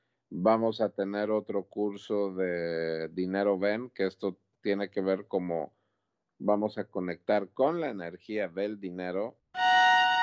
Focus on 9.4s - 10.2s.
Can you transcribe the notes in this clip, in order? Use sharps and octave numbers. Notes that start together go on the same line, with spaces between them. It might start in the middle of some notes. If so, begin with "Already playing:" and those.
F#5 A#5